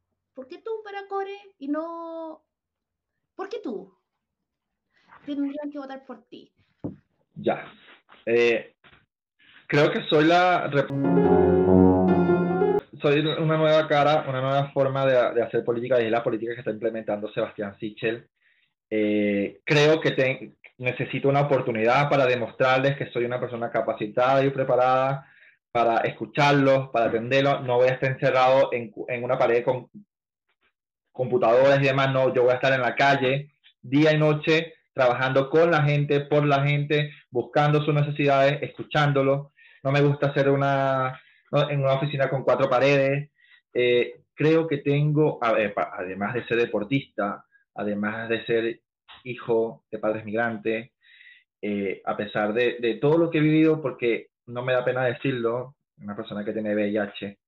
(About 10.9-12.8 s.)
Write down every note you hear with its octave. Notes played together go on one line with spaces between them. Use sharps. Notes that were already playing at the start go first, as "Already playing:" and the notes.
Already playing: C#3 C#4
F3 F4
G#4
F2 F#3 F#4
F#2
F3 F4
F3 F4
F#4
G#4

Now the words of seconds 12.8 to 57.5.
soy una nueva cara, una nueva forma de, hacer política y es la política que está implementando Sebastián Sichel. Eh, creo que necesito una oportunidad para demostrarles que soy una persona capacitada y preparada para escucharlos, para atenderlos. No voy a estar encerrado en, en una pared con computadoras y demás. No, yo voy a estar en la calle día y noche trabajando con la gente, por la gente, buscando sus necesidades, escuchándolos. No me gusta hacer una, en una oficina con cuatro paredes. Eh, creo que tengo, además de ser deportista, además de ser hijo de padres migrantes, eh, a pesar de, todo lo que he vivido, porque no me da pena decirlo, una persona que tiene VIH